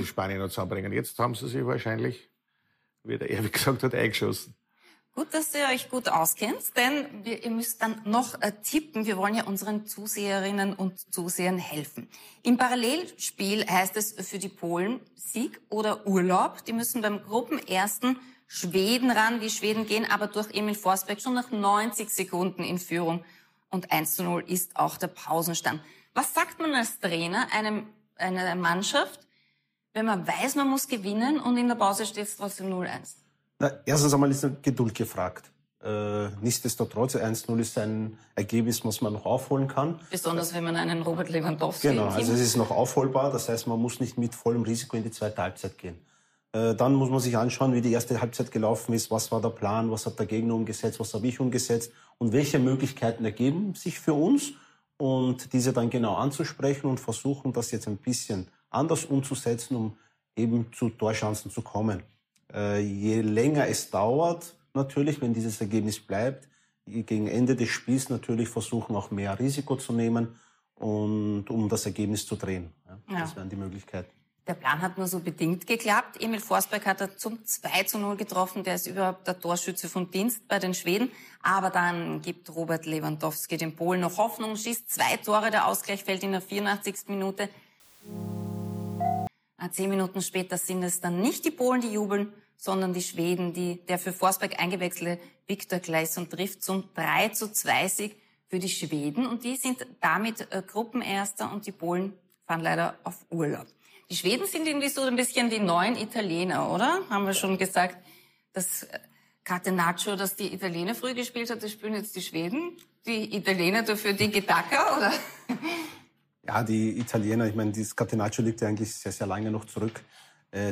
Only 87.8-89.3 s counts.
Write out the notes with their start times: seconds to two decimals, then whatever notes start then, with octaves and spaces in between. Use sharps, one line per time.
88.03 G#2 F3 G#3
89.00 F5
89.05 F#5